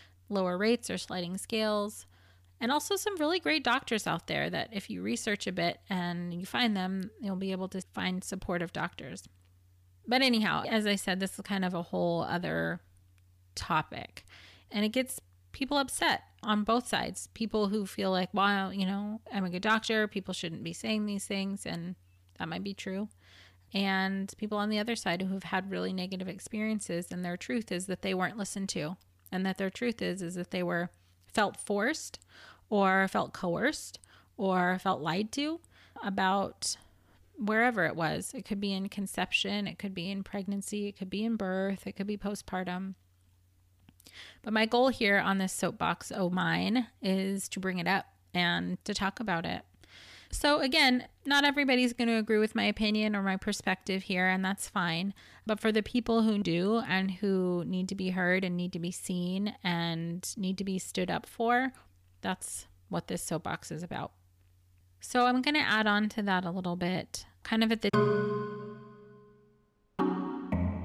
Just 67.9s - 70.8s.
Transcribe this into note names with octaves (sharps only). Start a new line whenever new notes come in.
C3 G3 A3 G#4 C6 F#6
F#3 B3 C#4 D#4 F#4
F2 F3 G#3